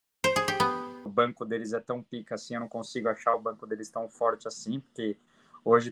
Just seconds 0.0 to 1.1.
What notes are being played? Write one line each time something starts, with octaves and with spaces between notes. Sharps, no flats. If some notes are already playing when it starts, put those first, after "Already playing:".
C5
G#4
G4
B3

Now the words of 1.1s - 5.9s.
o banco deles é tão pica assim, eu não consigo achar o banco deles tão forte assim, porque hoje